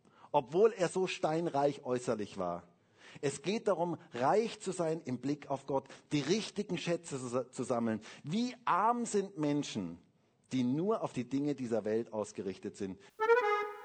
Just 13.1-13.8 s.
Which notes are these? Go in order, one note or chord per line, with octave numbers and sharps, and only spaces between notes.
A4
A#4
B4
G#4